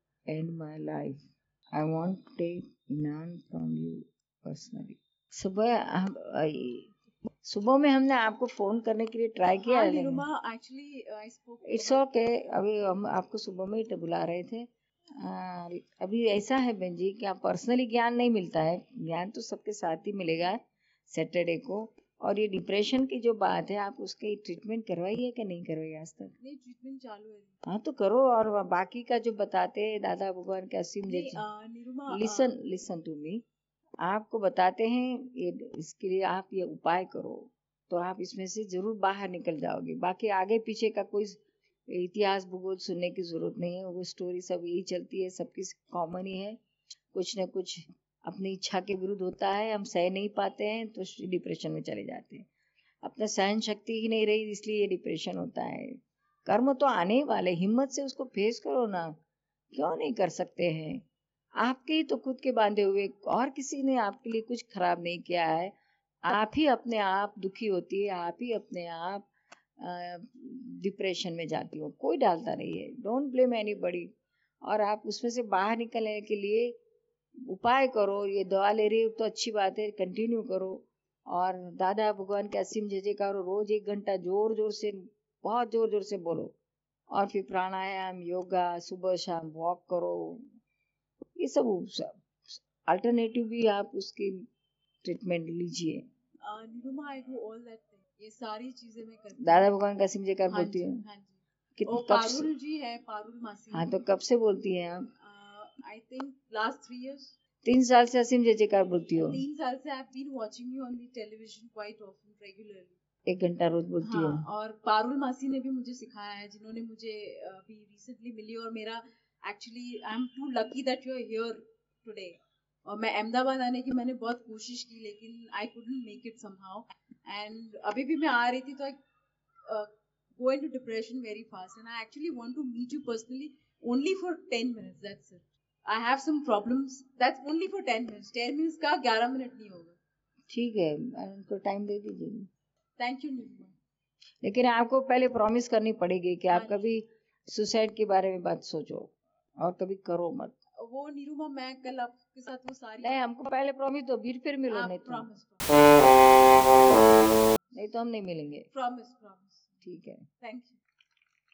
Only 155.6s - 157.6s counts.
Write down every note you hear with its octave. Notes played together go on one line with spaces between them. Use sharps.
D3
C3
C3
A2
A2